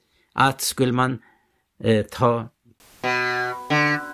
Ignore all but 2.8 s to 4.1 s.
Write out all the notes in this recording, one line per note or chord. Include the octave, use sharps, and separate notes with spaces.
B2
D3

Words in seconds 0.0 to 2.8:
att skulle man eh, ta